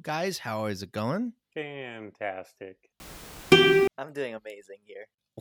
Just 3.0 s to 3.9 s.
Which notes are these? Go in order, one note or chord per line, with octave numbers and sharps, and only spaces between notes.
G4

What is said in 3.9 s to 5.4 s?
I'm doing amazing here.